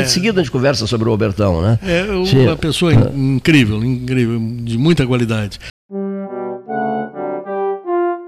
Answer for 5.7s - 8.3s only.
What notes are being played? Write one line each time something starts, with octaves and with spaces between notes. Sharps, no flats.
G3
B2 G3
D2 C#3 A3 F#5
F2 D3 F#3 G3
G3 G4
F4